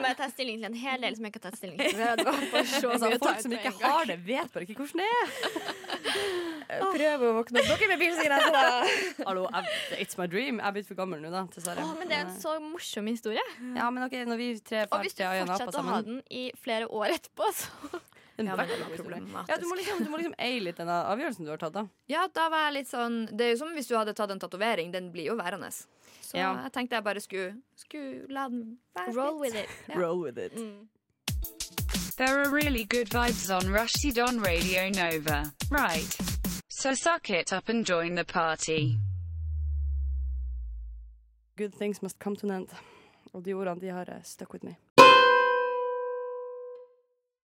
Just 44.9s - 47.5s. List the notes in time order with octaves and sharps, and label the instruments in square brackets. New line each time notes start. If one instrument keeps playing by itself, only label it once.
[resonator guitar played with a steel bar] B4 C5